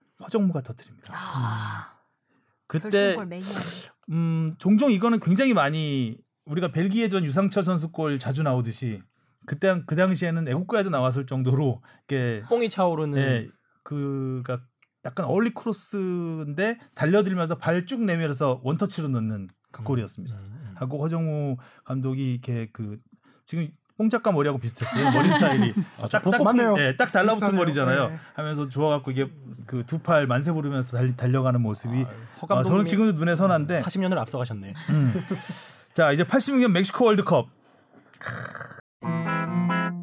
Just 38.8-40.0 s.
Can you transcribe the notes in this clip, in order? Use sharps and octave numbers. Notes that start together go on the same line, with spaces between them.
A#2 E3
G#3 C4 E4
A#2 F3
G#3 C4 E4